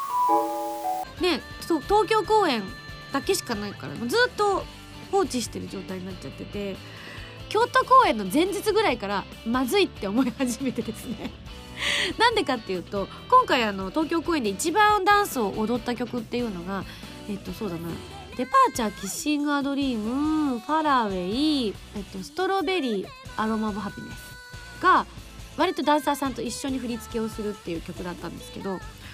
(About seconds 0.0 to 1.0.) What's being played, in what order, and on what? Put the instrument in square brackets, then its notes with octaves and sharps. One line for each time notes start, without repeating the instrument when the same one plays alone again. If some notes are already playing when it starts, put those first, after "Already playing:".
Already playing: [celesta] C#6 D6
B5
E4 A4 D5 G#5
F#5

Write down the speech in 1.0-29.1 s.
ねそう東京公演だけしかないからずっと放置してる状態になっちゃってて京都公演の前日ぐらいからまずいって思い始めてですね。なんでかっていうと今回あの東京公演で一番ダンスを踊った曲っていうのがえっとそうだな。Departure Kissing a Dream Faraway、えっと、 Strawberry Aroma of Happiness が 割とダンサーさんと一緒に振り付けをするっていう曲だったんですけど